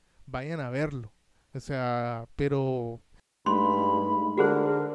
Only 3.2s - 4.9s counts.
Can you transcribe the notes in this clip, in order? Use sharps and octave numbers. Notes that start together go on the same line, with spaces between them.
G2 G#3 A3 D#4 B5 C6
D3 F#4 G#4 A#4 C5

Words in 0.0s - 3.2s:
Vayan a verlo. O sea, pero,